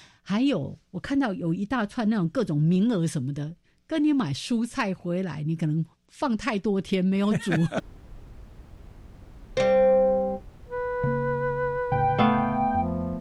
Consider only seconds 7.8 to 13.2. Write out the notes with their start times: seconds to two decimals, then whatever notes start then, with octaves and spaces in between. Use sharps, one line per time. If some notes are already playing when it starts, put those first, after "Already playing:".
9.57 G3 C4
10.69 B4
11.03 C#3 A#3
11.92 D2 A2 C#3 G5
12.18 A3 B3 F5
12.74 F2 F3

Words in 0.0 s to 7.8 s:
还有我看到有一大串那种各种名额什么的，跟你买蔬菜回来，你可能。放太多天没有煮，